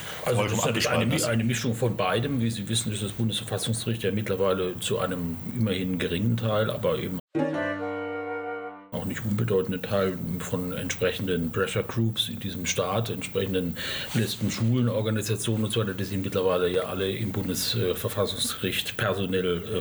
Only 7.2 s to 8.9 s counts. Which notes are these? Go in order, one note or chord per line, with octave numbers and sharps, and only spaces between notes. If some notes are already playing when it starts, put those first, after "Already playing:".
D#3 C#4 D5
G2 D4 C5 D5 E5
A#4 F#5